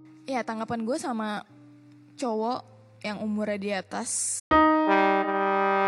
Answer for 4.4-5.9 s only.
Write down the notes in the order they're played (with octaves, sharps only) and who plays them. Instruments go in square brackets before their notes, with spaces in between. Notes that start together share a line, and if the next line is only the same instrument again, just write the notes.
[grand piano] D#4
[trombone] G3
G3